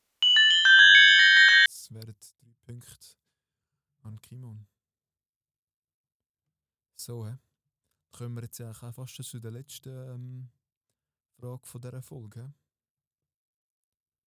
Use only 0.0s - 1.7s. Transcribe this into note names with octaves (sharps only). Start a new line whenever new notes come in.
F#7
A6
G7
G6
G#6
C#7
G7
A#6
A#6
G6